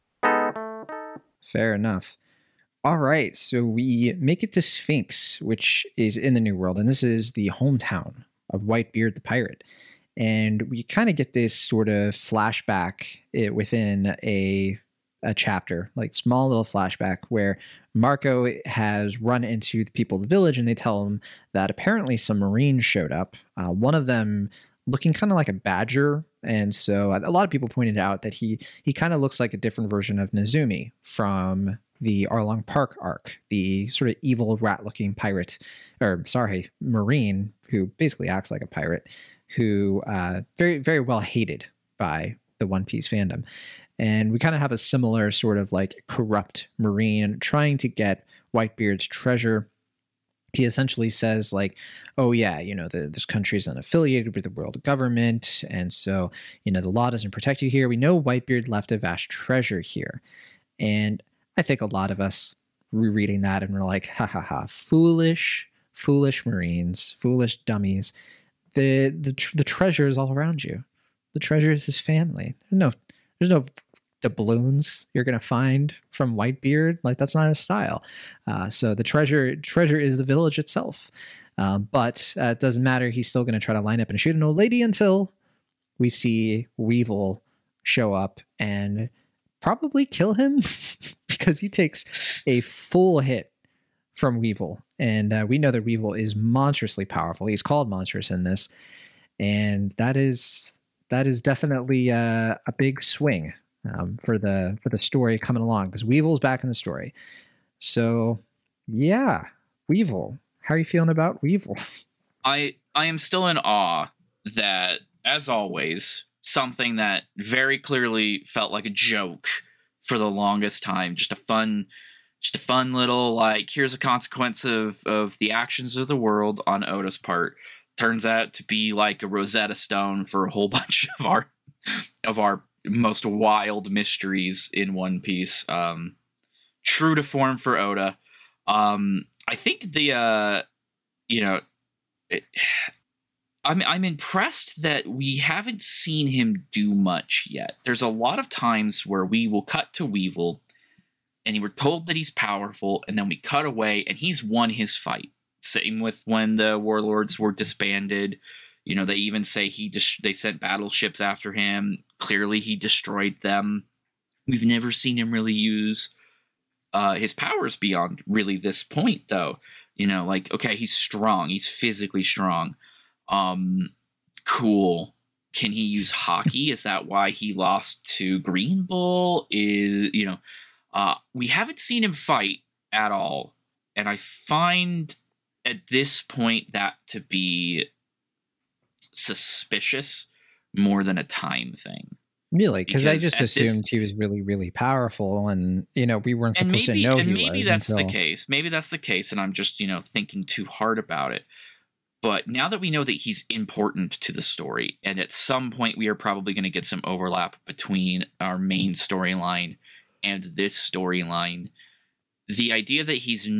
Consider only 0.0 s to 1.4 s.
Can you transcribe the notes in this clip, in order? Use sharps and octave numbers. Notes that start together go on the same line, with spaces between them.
G#3 B3 D#4 A4
A3
D#4 A4